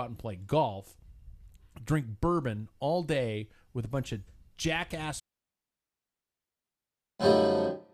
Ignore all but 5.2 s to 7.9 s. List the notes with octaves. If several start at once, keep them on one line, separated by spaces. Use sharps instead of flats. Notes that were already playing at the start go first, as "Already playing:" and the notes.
F#2 D3 F3 G3 A3 D#4